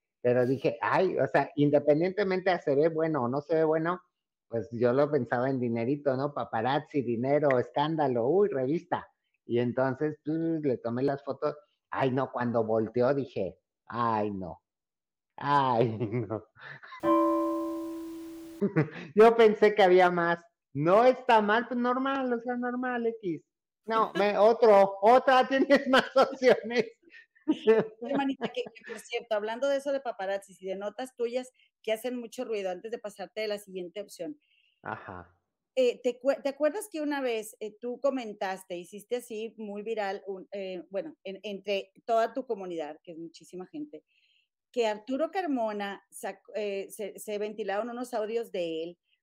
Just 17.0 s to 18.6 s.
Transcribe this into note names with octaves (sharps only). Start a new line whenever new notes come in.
E4 D5 G5 C6